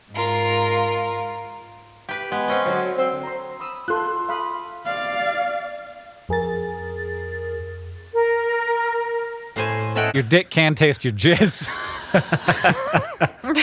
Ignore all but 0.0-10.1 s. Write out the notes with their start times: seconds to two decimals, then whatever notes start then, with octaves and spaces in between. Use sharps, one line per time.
0.13 G#2 F4 A#4
2.09 G4 B4
2.32 G#3 B3
2.48 C4 C#4 D#5
2.66 D3 F#3
2.98 C4
3.23 A#5 C6
3.60 B5 D#6 E6
3.88 F4 A4 C6 F#6
4.29 F5 B5 D#6
4.86 D5 F5
6.29 F2 G#4 A#4 A6
8.13 A#4
9.56 A2 C5 G#5
9.95 A4 C#5 D#5 E5 F#5 G5